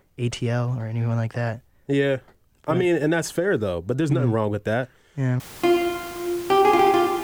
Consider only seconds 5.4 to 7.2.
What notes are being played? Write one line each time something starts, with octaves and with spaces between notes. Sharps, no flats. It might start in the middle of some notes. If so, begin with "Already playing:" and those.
F4
G4
G#4
F4
G4
F4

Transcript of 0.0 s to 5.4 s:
ATL or anyone like that. Yeah. I mean, and that's fair though, but there's nothing Mhm. wrong with that. Yeah.